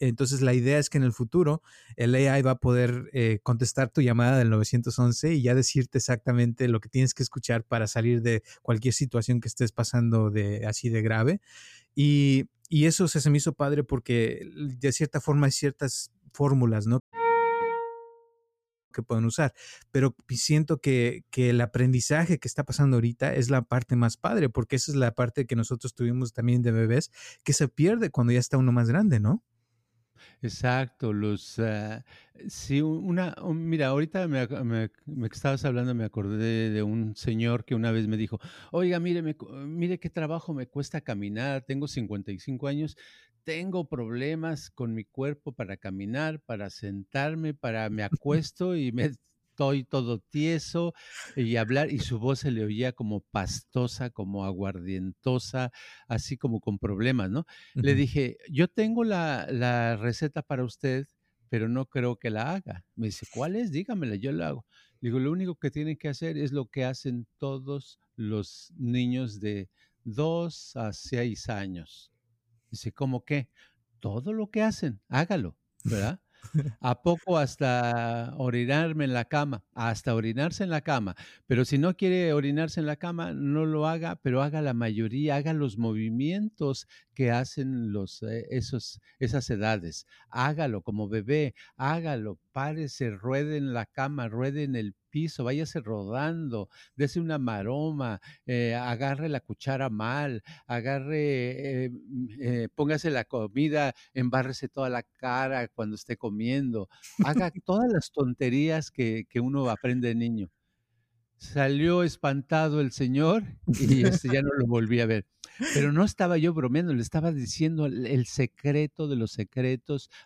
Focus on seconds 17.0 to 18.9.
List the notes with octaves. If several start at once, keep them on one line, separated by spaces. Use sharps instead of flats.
A#4